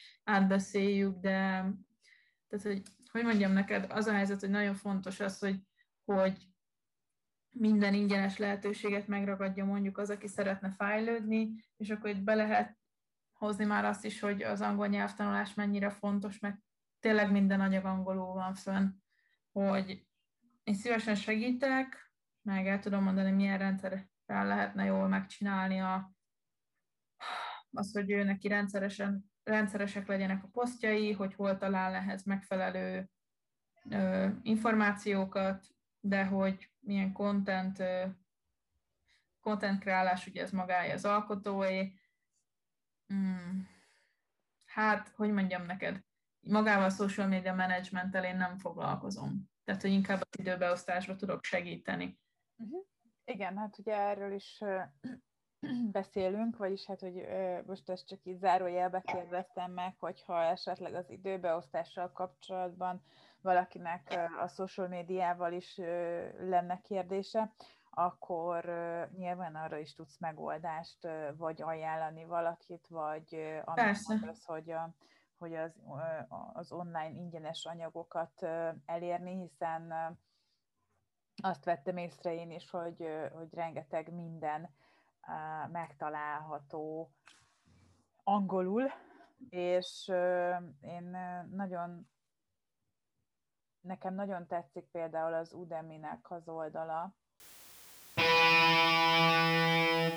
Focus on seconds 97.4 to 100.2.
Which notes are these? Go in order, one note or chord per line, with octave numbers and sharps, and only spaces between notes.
E3 B4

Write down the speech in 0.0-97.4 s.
átbeszéljük, de tehát, hogy, hogy mondjam neked, az a helyzet, hogy nagyon fontos az, hogy, hogy minden ingyenes lehetőséget megragadja mondjuk az, aki szeretne fejlődni, és akkor itt be lehet hozni már azt is, hogy az angol nyelvtanulás mennyire fontos, mert tényleg minden anyag angolul van fönn, hogy én szívesen segítek, meg el tudom mondani, milyen rendszerrel lehetne jól megcsinálni a, az, hogy ő neki rendszeresen rendszeresek legyenek a posztjai, hogy hol talál ehhez megfelelő ö, információkat, de hogy milyen content, ö, content kreálás, ugye ez magája az alkotóé. Hmm. Hát, hogy mondjam neked, magával a social media managementtel én nem foglalkozom. Tehát, hogy inkább az időbeosztásba tudok segíteni. Uh-huh. Igen, hát ugye erről is beszélünk, vagyis hát, hogy most ezt csak így zárójelbe kérdeztem meg, hogyha esetleg az időbeosztással kapcsolatban valakinek a social médiával is lenne kérdése, akkor nyilván arra is tudsz megoldást, vagy ajánlani valakit, vagy amit mondasz, hogy, a, hogy az, az online ingyenes anyagokat elérni, hiszen azt vettem észre én is, hogy, hogy rengeteg minden megtalálható angolul, és én nagyon, nekem nagyon tetszik például az Udemy-nek az oldala,